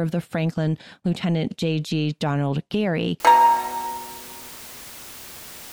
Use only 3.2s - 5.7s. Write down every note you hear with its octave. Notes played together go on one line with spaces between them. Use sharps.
B2 A#5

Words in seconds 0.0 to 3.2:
of the Franklin, Lieutenant J.G. Donald Gary.